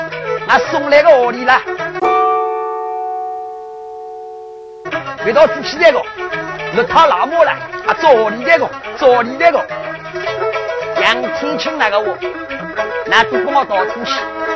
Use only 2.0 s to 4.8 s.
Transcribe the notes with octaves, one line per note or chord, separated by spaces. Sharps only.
F#4 A4 D6 D#6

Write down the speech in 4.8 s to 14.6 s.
回到主席那个，你他老母了，啊，做里那个，做里那个，杨天青那个我，那就帮我到主席，